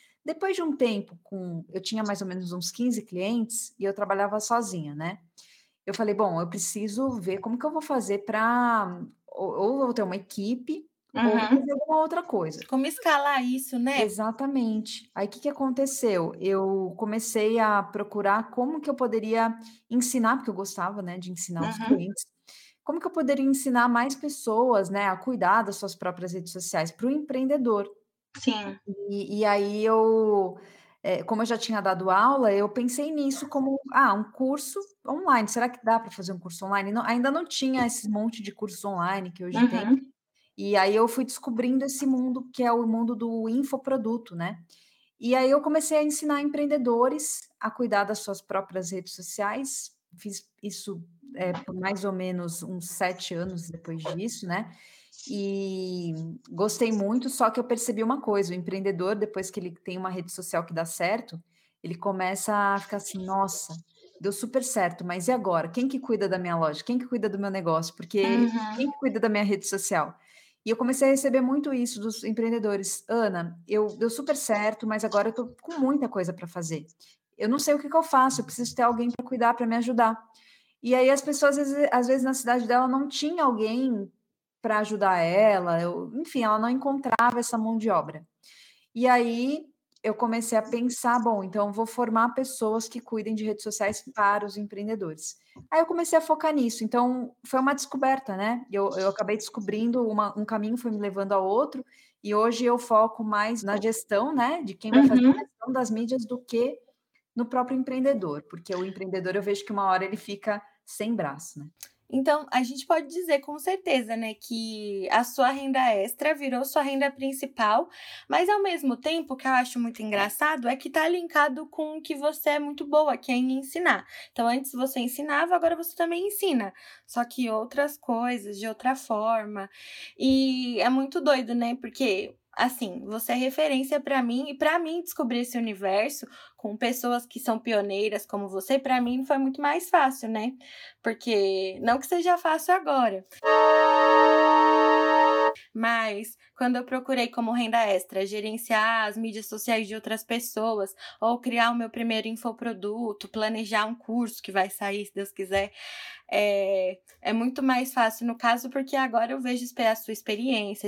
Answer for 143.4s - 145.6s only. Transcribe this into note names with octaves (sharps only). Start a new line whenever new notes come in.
D#4 A4 C#5 D#5 A#5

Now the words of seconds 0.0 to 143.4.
Depois de um tempo, com eu tinha mais ou menos uns 15 clientes e eu trabalhava sozinha, né? Eu falei, bom, eu preciso ver como que eu vou fazer para ou, ou eu ter uma equipe uhum. ou fazer alguma outra coisa. Como escalar isso, né? Exatamente. Aí o que, que aconteceu? Eu comecei a procurar como que eu poderia ensinar, porque eu gostava né, de ensinar uhum. os clientes, como que eu poderia ensinar mais pessoas né, a cuidar das suas próprias redes sociais para o empreendedor. Sim. E, e aí eu. É, como eu já tinha dado aula, eu pensei nisso como ah, um curso online. Será que dá para fazer um curso online? Não, ainda não tinha esse monte de cursos online que hoje uhum. tem. E aí eu fui descobrindo esse mundo que é o mundo do infoproduto, né? E aí eu comecei a ensinar empreendedores a cuidar das suas próprias redes sociais. Fiz isso é, por mais ou menos uns sete anos depois disso, né? E gostei muito, só que eu percebi uma coisa: o empreendedor, depois que ele tem uma rede social que dá certo, ele começa a ficar assim, nossa, deu super certo, mas e agora? Quem que cuida da minha loja? Quem que cuida do meu negócio? Porque uhum. quem que cuida da minha rede social? E eu comecei a receber muito isso dos empreendedores. Ana, eu deu super certo, mas agora eu estou com muita coisa para fazer. Eu não sei o que, que, eu faço, eu preciso ter alguém para cuidar, para me ajudar. E aí as pessoas, às vezes, às vezes, na cidade dela não tinha alguém para ajudar ela, eu, enfim, ela não encontrava essa mão de obra. E aí eu comecei a pensar, bom, então vou formar pessoas que cuidem de redes sociais para os empreendedores. Aí eu comecei a focar nisso, então foi uma descoberta, né? Eu, eu acabei descobrindo uma, um caminho, foi me levando a outro, e hoje eu foco mais na gestão, né, de quem vai uhum. fazer a gestão das mídias do que no próprio empreendedor, porque o empreendedor eu vejo que uma hora ele fica sem braço, né? Então, a gente pode dizer com certeza, né, que a sua renda extra virou sua renda principal, mas ao mesmo tempo, que eu acho muito engraçado é que tá linkado com o que você é muito boa, que é em ensinar. Então, antes você ensinava, agora você também ensina, só que outras coisas, de outra forma. E é muito doido, né, porque assim, você é referência para mim e para mim descobrir esse universo com pessoas que são pioneiras como você, para mim foi muito mais fácil, né? Porque não que seja fácil agora,